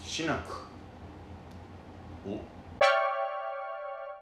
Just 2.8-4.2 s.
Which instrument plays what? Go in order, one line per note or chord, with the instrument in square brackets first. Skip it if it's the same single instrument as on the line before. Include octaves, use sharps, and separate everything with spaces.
[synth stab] C#5 D5 E5 G5 C#6 F6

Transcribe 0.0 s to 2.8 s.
しなく。お？